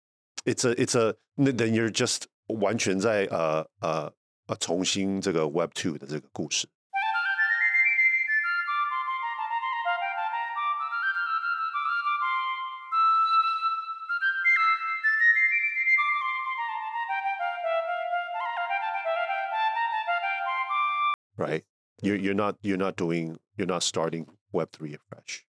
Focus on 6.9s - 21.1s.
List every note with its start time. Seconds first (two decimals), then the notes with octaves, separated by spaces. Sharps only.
6.94 G5
7.02 A5
7.14 F6
7.26 G6
7.38 A6
7.49 A#6
7.61 C7
7.73 C7
7.85 D7
7.96 C7
8.12 C7
8.28 A6
8.44 F6
8.67 D6
8.91 C6
9.06 C6
9.22 A#5
9.38 A5
9.50 A#5
9.62 C6
9.73 A#5
9.85 F5
10.01 G5
10.17 A5
10.32 A#5
10.56 D6
10.80 E6
10.91 F6
11.03 G6
11.15 F6
11.26 E6
11.42 F6
11.58 E6
11.74 D6
11.85 E6
11.89 F6
12.05 D6
12.21 C6
12.92 E6
14.09 F6
14.21 G6
14.45 C7
14.56 E6
15.04 A6
15.20 A#6
15.35 C7
15.51 D7
15.62 D7
15.75 C7
15.86 C7
15.98 D6
16.13 D6
16.21 C6
16.45 C6
16.57 A#5
16.69 A5
16.81 A5
16.93 A#5
17.08 G5
17.24 G5
17.39 F5
17.63 E5
17.87 F5
18.11 F5
18.34 A5
18.41 C6
18.46 A#5
18.57 F5
18.69 G5
18.81 A5
18.93 G5
19.05 E5
19.16 F5
19.28 G5
19.52 A5
19.75 A#5
19.91 A5
20.07 F5
20.22 G5
20.46 C6
20.69 D6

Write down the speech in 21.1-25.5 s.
，right？You're you're not you're not doing you're not starting Web three afresh。